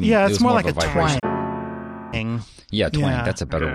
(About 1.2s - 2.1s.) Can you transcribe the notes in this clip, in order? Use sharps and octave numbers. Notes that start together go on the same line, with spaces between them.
F2 C#3 F#3 A3